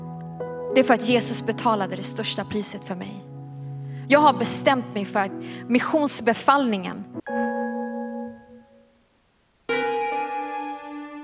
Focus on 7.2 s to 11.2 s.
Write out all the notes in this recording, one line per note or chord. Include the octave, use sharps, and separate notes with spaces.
A#3 B4 C#5 G#5 G#6
C4 A#4 B4 G#5
D7
D4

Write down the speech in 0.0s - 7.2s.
Det är för att Jesus betalade det största priset för mig. Jag har bestämt mig för att missionsbefallningen